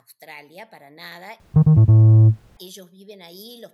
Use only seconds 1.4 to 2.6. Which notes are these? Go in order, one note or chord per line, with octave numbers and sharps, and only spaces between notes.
D#3
D#3
A2
A2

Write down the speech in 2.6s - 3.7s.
Ellos viven ahí, los